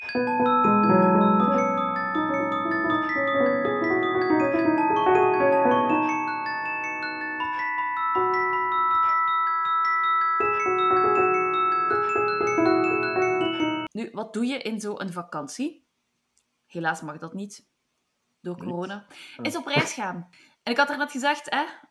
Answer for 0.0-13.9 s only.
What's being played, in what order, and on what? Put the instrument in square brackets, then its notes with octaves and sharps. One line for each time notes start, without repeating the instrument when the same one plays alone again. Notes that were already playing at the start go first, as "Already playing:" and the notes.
Already playing: [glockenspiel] D#7
G#6
[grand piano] B3
[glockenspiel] A5
[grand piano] B3
[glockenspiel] E6
[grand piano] G#3 [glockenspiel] D#7
[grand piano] E3 [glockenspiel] G#6
[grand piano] F#3
[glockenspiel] A5
[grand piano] G#3
[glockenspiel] E6
[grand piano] B3 [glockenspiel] D#6
[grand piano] C#4
[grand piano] B3 [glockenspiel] C#7
[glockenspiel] D#6
A6
[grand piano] D#4 [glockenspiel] D#6
[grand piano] C#4 [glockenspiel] C#7
[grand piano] D#4
[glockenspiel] D#6
[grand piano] E4
[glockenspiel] A6
[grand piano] E4
[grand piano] D#4 [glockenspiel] D#6
[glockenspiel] B6
[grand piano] C#4
[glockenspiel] D#6
[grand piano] C#4
B3
[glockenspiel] G#6
[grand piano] G#4 [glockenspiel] D#6
[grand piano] E4 [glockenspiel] B6
[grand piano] F#4
[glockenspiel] D#6
[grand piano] F#4
[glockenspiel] G#6
[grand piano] D#4
[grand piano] C#4 [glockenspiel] D#7
[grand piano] E4
[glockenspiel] G#6
[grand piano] D#4
[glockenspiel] A5
[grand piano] G#4
[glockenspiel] C#6
[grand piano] F#4
[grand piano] G#4 [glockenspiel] D#7
[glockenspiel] G#6
[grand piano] C#4
[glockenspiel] A5
[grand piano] B3
[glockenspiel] C#6
[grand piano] D#4 [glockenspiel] E7
[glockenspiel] C#7
F#6
A6
E7
C#7
F#6
A6
B5
B6
B5
E6
[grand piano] F#4 [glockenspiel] B5
[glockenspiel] B6
B5
E6
E6
B6
E6
G#6
E6
B6
E6
G#6
[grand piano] G#4 [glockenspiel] E7
[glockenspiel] C#7
[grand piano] F#4
[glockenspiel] E6
[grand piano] F#4
[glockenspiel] G#6
[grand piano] G#4
[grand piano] F#4 [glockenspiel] E7
[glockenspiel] C#7
E6
G#6
[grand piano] G#4 [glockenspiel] F#6
[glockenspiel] E7
[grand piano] G#4
[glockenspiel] F#6
[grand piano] G#4
[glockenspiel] C#7
[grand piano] E4
[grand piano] F#4 [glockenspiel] F#6
[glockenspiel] E7
[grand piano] G#4
[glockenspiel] F#6
[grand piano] F#4
[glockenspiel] C#7
[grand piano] E4 [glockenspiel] F#7
[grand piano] D#4 [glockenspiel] C#7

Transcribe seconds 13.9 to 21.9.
Nu, wat doe je in zo'n vakantie? Helaas mag dat niet, door corona. Is op reis gaan. En ik had er net gezegd, hè,